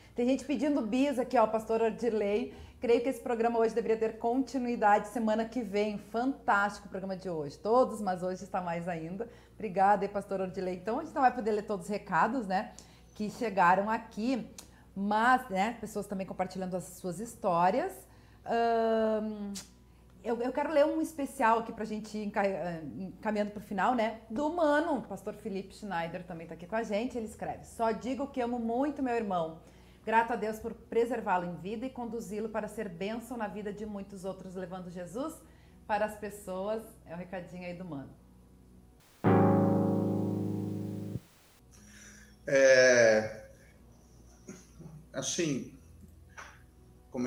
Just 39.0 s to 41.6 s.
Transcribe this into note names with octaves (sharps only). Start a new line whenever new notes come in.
G#2 D#3 F#3 C#4 G4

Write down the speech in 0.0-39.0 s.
Tem gente pedindo bis aqui, ó, pastor Odilei. Creio que esse programa hoje deveria ter continuidade semana que vem. Fantástico o programa de hoje. Todos, mas hoje está mais ainda. Obrigada, pastor Odilei. Então, a gente não vai poder ler todos os recados, né, que chegaram aqui, mas, né, pessoas também compartilhando as suas histórias. Um, eu, eu, quero ler um especial aqui para a gente ir encaminhando para o final, né? Do Mano, pastor Felipe Schneider também está aqui com a gente. Ele escreve: Só digo que amo muito meu irmão Grato a Deus por preservá-lo em vida e conduzi-lo para ser bênção na vida de muitos outros, levando Jesus para as pessoas. É o um recadinho aí do mano.